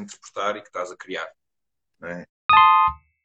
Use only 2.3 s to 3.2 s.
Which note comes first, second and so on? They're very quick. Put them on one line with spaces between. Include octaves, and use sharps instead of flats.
D#6 A5 C6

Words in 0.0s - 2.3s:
interpretar e que estás a criar. É?